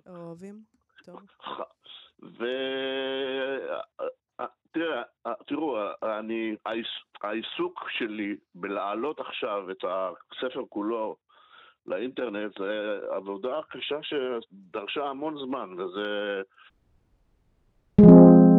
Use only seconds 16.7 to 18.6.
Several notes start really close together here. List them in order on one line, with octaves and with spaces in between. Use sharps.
G#3 F3 C4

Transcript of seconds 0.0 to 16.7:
אוהבים? טוב. ו... תראה, תראו, אני, העיס- העיסוק שלי בלהעלות עכשיו את הספר כולו לאינטרנט זה עבודה קשה שדרשה המון זמן, וזה